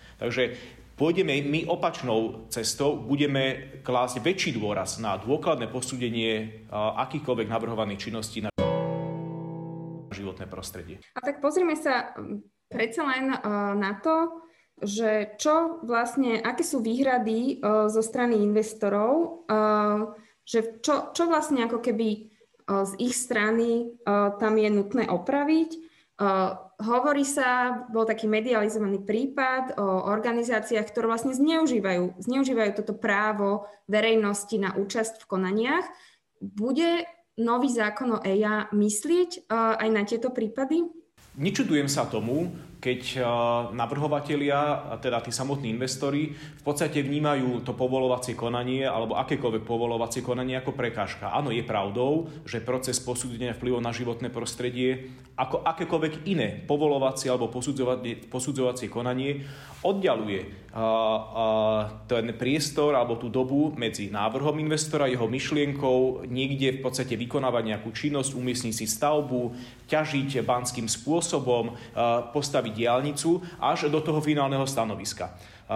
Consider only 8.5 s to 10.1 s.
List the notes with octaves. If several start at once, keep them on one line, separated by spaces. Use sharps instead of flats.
C3 E3 A3 B4 C#5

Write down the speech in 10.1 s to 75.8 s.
životné prostredie. A tak pozrime sa predsa len na to, že čo vlastne, aké sú výhrady zo strany investorov, že čo, čo vlastne ako keby z ich strany tam je nutné opraviť. hovorí sa, bol taký medializovaný prípad o organizáciách, ktoré vlastne zneužívajú, zneužívajú toto právo verejnosti na účasť v konaniach. Bude nový zákon o EIA myslieť uh, aj na tieto prípady? Nečudujem sa tomu, keď eh, navrhovatelia, teda tí samotní investori, v podstate vnímajú to povolovacie konanie alebo akékoľvek povolovacie konanie ako prekážka. Áno, je pravdou, že proces posúdenia vplyvov na životné prostredie ako akékoľvek iné povolovacie alebo posudzovacie konanie oddialuje a, a, ten priestor alebo tú dobu medzi návrhom investora, jeho myšlienkou, niekde v podstate vykonávať nejakú činnosť, umiestniť si stavbu, ťažiť banským spôsobom, postaviť diálnicu až do toho finálneho stanoviska.